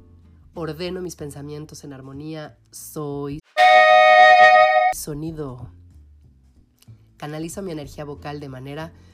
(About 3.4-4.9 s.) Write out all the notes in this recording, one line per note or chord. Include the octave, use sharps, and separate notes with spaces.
D#5 F#5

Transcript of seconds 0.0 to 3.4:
Ordeno mis pensamientos en armonía, soy